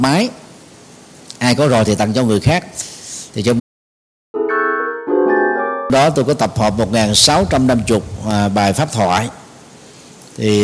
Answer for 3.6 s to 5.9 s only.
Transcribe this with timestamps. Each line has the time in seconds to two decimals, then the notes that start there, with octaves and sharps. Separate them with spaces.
4.34 C4 E4 G#4 A4
4.49 C#6 E6 F#6 G6 A6 C#7
4.80 A#4
5.07 D4 F4 F#4 G#4 B4 C5
5.25 A3 C4 G4 G#5 G6 A6
5.55 A#4 C#5 D6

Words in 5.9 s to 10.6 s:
đó tôi có tập hợp 1650 à, bài pháp thoại. Thì